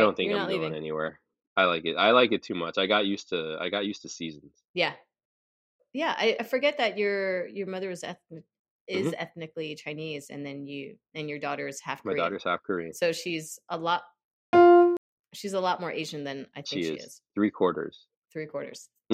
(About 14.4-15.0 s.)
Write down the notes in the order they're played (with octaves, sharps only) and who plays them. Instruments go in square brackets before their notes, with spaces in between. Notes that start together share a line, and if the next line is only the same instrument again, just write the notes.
[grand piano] F4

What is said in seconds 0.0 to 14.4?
don't think you're I'm not going leaving anywhere. I like it. I like it too much. I got used to. I got used to seasons. yeah yeah I, I forget that your your mother is ethnic is Mhm. ethnically chinese and then you and your daughter is half My Korean. daughter's half Korean. so she's a lot